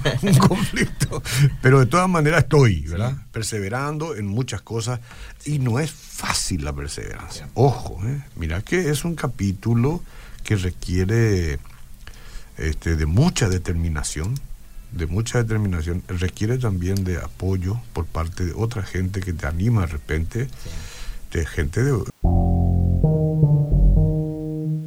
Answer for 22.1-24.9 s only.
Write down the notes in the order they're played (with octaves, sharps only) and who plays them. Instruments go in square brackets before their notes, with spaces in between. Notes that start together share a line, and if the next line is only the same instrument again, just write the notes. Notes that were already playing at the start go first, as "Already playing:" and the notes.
[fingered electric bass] F1
D#3
D3
F#1
D#3